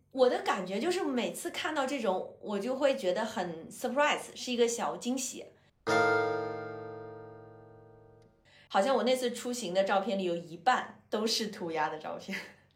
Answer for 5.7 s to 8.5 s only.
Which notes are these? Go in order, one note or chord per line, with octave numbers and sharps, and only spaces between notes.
A2 D#3 A4 A#4 F5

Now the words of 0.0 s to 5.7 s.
我的感觉就是每次看到这种，我就会觉得很 surprise，是一个小惊喜。